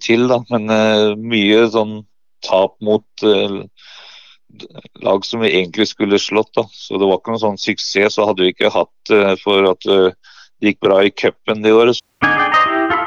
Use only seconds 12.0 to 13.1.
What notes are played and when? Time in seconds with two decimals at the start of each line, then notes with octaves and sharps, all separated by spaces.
12.22 D3 D4 D#4 G#5
12.36 G#4 D5 G5
12.52 C5 D#5 A#5
12.66 E4 G4
12.90 F4 A4 F5 B5 E6